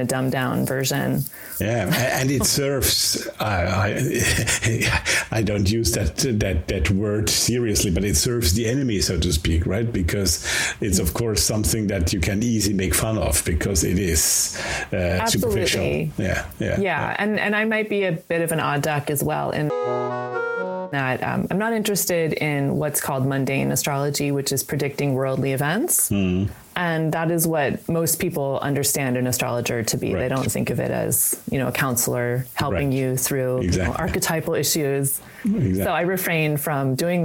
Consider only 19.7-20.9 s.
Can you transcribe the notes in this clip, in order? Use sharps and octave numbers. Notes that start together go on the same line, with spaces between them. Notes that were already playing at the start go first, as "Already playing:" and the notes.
Already playing: B3 G#4
B2
F#4
A#4
F#3